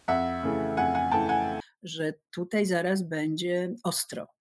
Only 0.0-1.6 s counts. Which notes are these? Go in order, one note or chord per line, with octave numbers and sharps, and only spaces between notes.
F2 E5 F#5
C#3 E3 A3
F2 F#5 G#5
F#5 G#5
C#3 E3 A3 G5 A5
F#5 G#5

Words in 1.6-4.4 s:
że tutaj zaraz będzie ostro.